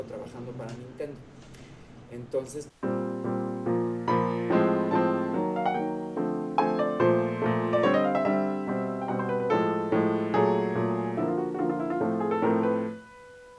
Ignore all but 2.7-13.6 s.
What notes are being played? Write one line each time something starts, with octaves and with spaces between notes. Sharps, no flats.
A#2 G3 C4
A#2 G3 C4
A#2 F3 A#3
A#2 F3 A#3 B5
A2 F3 G#3 C4
A2 F3 G#3 C4 A5
D#3 F#3 A#3
F5
F#5
D#3 F#3 A#3 G5
D3 F3 A3 C4
D3 F3 A3 C4 G#5
D5
A#2 F3 A3 C5
A#2 F3 A3
D5
D3 G3 C4 C#5
D#5
F5
E5
D3 G3 C4 E5
B2 G3 C4
G5
B2 G3 C4 F#5
C5
B4
B4
A2 F3 G#3 A4
A2 F3 G#3
A#2 F#3 A3 G#4
A#2 F#3 A3
D3 F3 A#3 E4
F4
F#4
F#4
D3 F3 A#3 F4
F4
E4
F4
A2 F3 A3 C4
G#4
A4
A2 F3 A3 C4 A#4
B4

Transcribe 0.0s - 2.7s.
trabajando para Nintendo. Entonces,